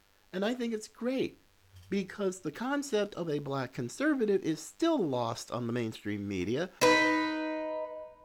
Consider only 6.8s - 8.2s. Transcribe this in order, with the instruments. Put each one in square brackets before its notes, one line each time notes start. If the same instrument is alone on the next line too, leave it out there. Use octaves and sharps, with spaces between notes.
[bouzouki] D#4 B4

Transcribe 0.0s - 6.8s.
And I think it's great because the concept of a black conservative is still lost on the mainstream media.